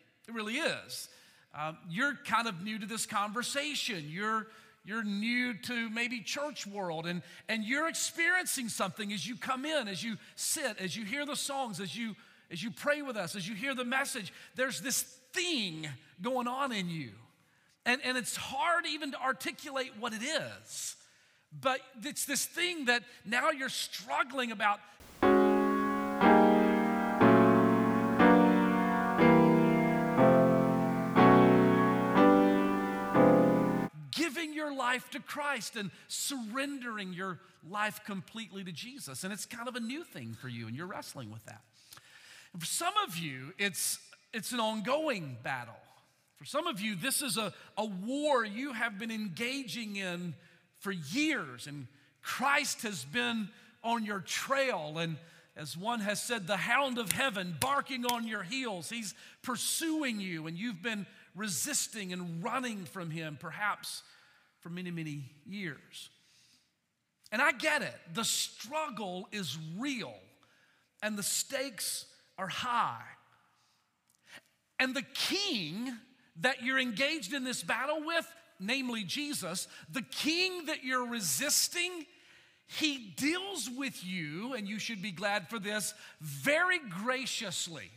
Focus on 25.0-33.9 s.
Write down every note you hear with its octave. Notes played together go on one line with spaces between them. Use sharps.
G#3 C#4 F#4
G3 A#3 D#4 G#4
A#2 F#3 A3 C#4 F#4
F#3 A#3 D4 F#4 B4
E3 G3 A#3
C3 F3 A3
B2 F#3 A3 C#4 F#4
G3 B3 D4
C3 F3 G#3 B3 D4